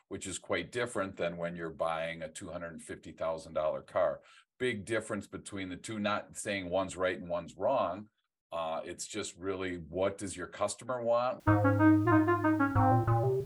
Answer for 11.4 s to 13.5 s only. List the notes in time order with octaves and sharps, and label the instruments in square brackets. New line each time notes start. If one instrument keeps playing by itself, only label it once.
[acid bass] G#2 [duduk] D#4
[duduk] C#4
D#4
[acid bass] A#2 [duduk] F4
[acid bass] G#2 [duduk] D#4
[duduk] F4
D#4
C#4
[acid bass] G#2 [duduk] C4
[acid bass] A#2
A#2
C3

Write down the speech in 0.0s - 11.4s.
which is quite different than when you're buying a $250000 car. Big difference between the two not saying one's right and one's wrong uh, it's just really what does your customer want?